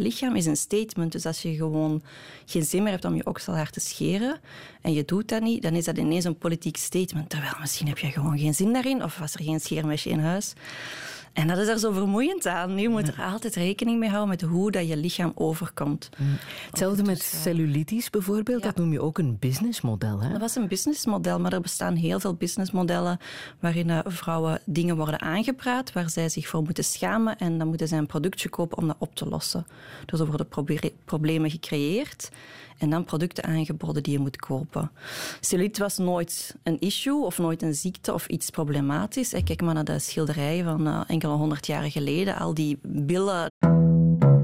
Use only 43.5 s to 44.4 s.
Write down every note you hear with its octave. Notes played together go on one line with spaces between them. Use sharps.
E2
C#2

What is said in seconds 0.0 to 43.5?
lichaam is een statement. Dus als je gewoon geen zin meer hebt om je okselhaar te scheren en je doet dat niet, dan is dat ineens een politiek statement. Terwijl misschien heb je gewoon geen zin daarin of was er geen scheermesje in huis. En dat is er zo vermoeiend aan. Je moet er altijd rekening mee houden met hoe dat je lichaam overkomt. Hetzelfde met cellulitis bijvoorbeeld, Ja. dat noem je ook een businessmodel. Hè? Dat was een businessmodel, maar er bestaan heel veel businessmodellen waarin eh, vrouwen dingen worden aangepraat waar zij zich voor moeten schamen en dan moeten zij een productje kopen om dat op te lossen. Dus er worden proble- problemen gecreëerd en dan producten aangeboden die je moet kopen. Cellulite was nooit een issue of nooit een ziekte of iets problematisch. Kijk maar naar de schilderijen van eh, enkele honderd jaren geleden. Al die billen,